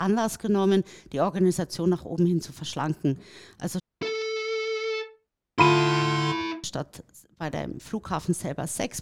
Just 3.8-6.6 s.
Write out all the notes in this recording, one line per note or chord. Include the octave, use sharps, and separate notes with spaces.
A4
D3 E4 F4 A5 B5 C6 D#7